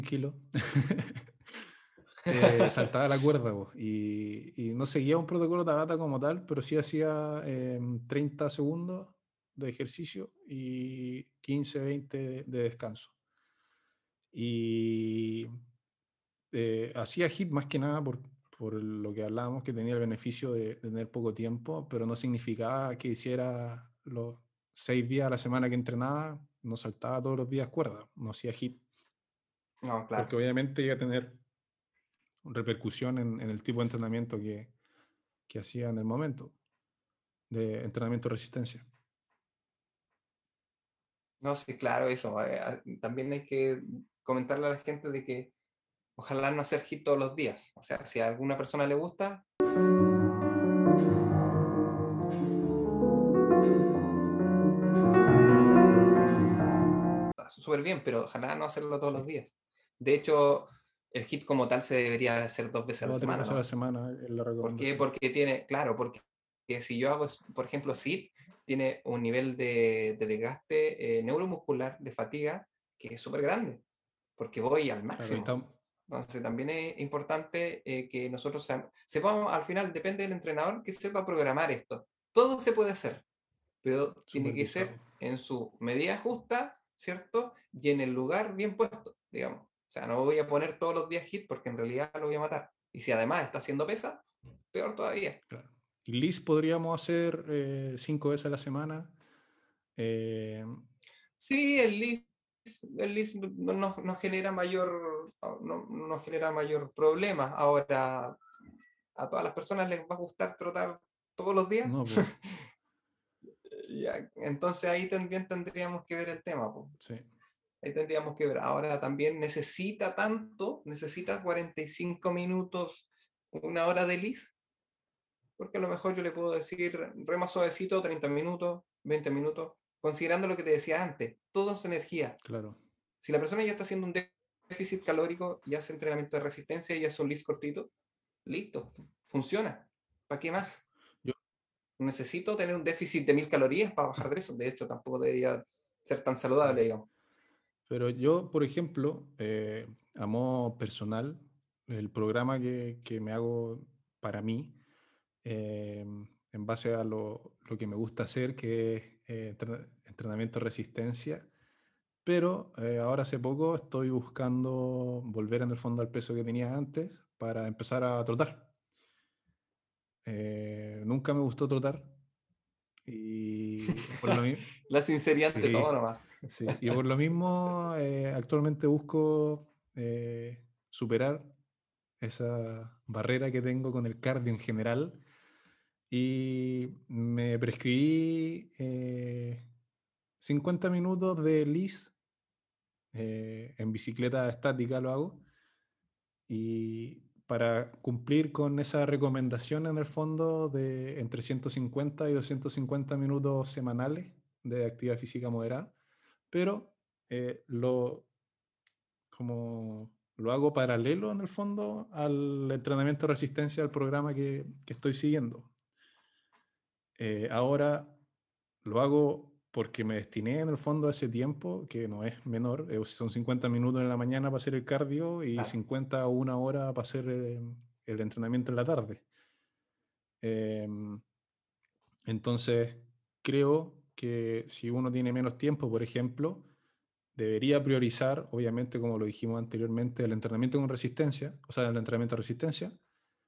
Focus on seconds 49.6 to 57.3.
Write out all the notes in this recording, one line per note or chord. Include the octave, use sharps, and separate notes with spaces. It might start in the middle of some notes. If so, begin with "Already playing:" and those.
Already playing: D4 F#4
F#3
G#2
G#2
D4
F#3
D#3 F4
G#2
G#1
G#1
D#3
G#2
F3
D3
D2
G#3
B3
F3
D3
F#4
F#3 F4
D#3
F2
D4
F#3
D#3
F#3
F#4
A#2 F4
F#4
B1
B3 F4
F#3 F4
F#4
A#2
F3 F4
G#2
A#1
A#1
F3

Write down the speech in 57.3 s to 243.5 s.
súper bien, pero ojalá no hacerlo todos los días. De hecho, el hit como tal se debería hacer dos veces a la semana. veces a la semana la ¿Por qué? Porque tiene, claro, porque si yo hago, por ejemplo, SIT, tiene un nivel de, de desgaste eh, neuromuscular, de fatiga, que es súper grande, porque voy al máximo. Entonces también es importante eh, que nosotros sepamos, al final depende del entrenador que sepa programar esto. Todo se puede hacer, pero tiene que ser en su medida justa, ¿cierto? Y en el lugar bien puesto, digamos. O sea, no voy a poner todos los días hit porque en realidad lo voy a matar. Y si además está haciendo pesa, peor todavía. Claro. Y LIS podríamos hacer eh, cinco veces a la semana. Eh, Sí, el list, el list no, no- no genera mayor, no, no genera mayor problema. Ahora, a todas las personas les va a gustar trotar todos los días. no, pues, Ya, entonces ahí también tendríamos que ver el tema. po. sí. Ahí tendríamos que ver. Ahora también necesita tanto, necesita 45 minutos, una hora de lis. Porque a lo mejor yo le puedo decir rema suavecito, 30 minutos, 20 minutos, considerando lo que te decía antes, todo es energía. Claro. Si la persona ya está haciendo un déficit calórico y hace entrenamiento de resistencia y hace un list cortito, listo, fu- funciona. ¿Para qué más? Yo- Necesito tener un déficit de mil calorías para bajar de eso. De hecho, tampoco debería ser tan saludable, digamos. Pero yo, por ejemplo, eh, a modo personal, el programa que, que me hago para mí, eh, en base a lo, lo que me gusta hacer, que es eh, entre- entrenamiento de resistencia, pero eh, ahora hace poco estoy buscando volver en el fondo al peso que tenía antes para empezar a trotar. Eh, nunca me gustó trotar y por lo mi- La sinceridad ante Sí. todo nomás. Sí, y por lo mismo, eh, actualmente busco eh, superar esa barrera que tengo con el cardio en general. Y me prescribí eh, 50 minutos de LIS, eh, en bicicleta estática lo hago, y para cumplir con esa recomendación en el fondo de entre 150 y 250 minutos semanales de actividad física moderada pero eh, lo, como, lo hago paralelo en el fondo al entrenamiento de resistencia del programa que, que estoy siguiendo. Eh, ahora lo hago porque me destiné en el fondo a ese tiempo, que no es menor, eh, son 50 minutos en la mañana para hacer el cardio y Claro. 50 o una hora para hacer eh, el entrenamiento en la tarde. Em, entonces, creo que si uno tiene menos tiempo, por ejemplo, debería priorizar, obviamente, como lo dijimos anteriormente, el entrenamiento con resistencia, o sea, el entrenamiento de resistencia.